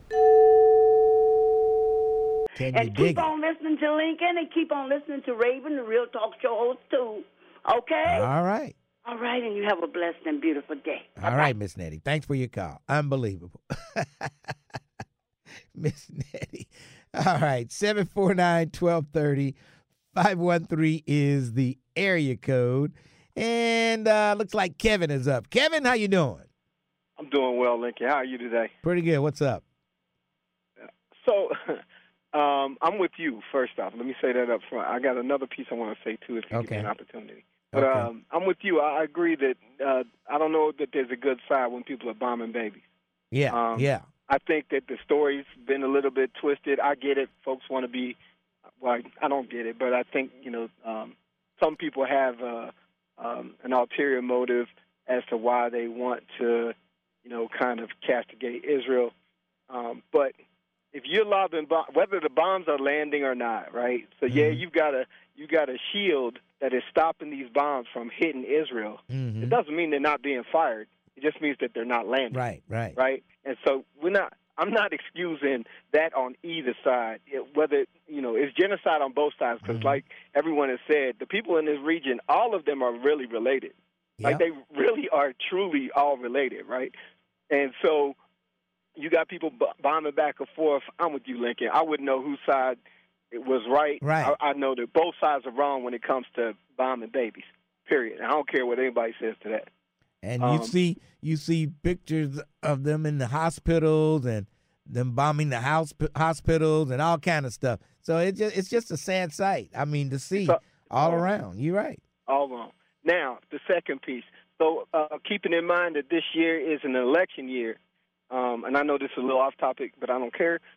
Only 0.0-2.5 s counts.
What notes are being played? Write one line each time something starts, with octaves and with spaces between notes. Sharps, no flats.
A4 F#5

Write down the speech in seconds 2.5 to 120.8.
Can and keep it? on listening to Lincoln and keep on listening to Raven, the Real Talk Show host, too. Okay? All right. All right, and you have a blessed and beautiful day. All right, Miss Nettie. Thanks for your call. Unbelievable. Miss Nettie. All right. 749-1230. 513 is the area code. And uh looks like Kevin is up. Kevin, how you doing? I'm doing well, Lincoln. How are you today? Pretty good. What's up? So, Um, I'm with you. First off, let me say that up front. I got another piece I want to say too, if you give Okay. me an opportunity. But Okay. um, I'm with you. I agree that uh, I don't know that there's a good side when people are bombing babies. Yeah, Um, yeah. I think that the story's been a little bit twisted. I get it. Folks want to be, well, I don't get it, but I think you know um, some people have uh, um, an ulterior motive as to why they want to, you know, kind of castigate Israel. Um, but if you're lobbing, bo- whether the bombs are landing or not, right? So yeah, you've got a you got a shield that is stopping these bombs from hitting Israel. Mhm. It doesn't mean they're not being fired. It just means that they're not landing Right, right. right? And so we're not. I'm not excusing that on either side. It, whether you know, it's genocide on both sides because, like everyone has said, the people in this region, all of them are really related. Like they really are truly all related, right? And so you got people b- bombing back and forth. I'm with you, Lincoln. I wouldn't know whose side it was right. Right. I, I know that both sides are wrong when it comes to bombing babies. Period. And I don't care what anybody says to that. And Um, you see you see pictures of them in the hospitals and them bombing the house hospitals and all kind of stuff. So it just it's just a sad sight. I mean to see all around. You're right. all wrong. Now, the second piece. So, uh, keeping in mind that this year is an election year, um, and I know this is a little off topic, but I don't care